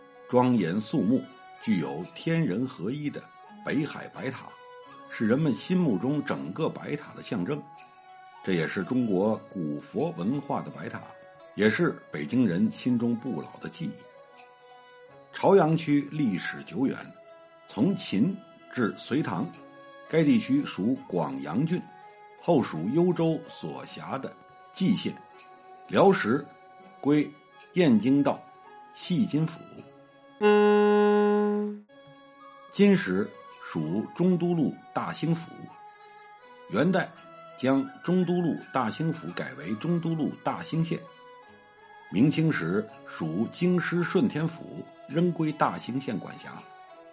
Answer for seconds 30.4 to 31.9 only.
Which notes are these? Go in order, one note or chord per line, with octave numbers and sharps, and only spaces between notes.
G#3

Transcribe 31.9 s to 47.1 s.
金时属中都路大兴府。元代将中都路大兴府改为中都路大兴县。明清时属京师顺天府，仍归大兴县管辖。